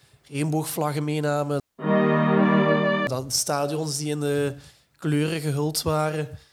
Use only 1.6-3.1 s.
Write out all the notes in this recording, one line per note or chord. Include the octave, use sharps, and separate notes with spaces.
D#3 G3 A#3 D#5
D5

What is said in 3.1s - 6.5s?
Dat stadions die in de kleuren gehuld waren,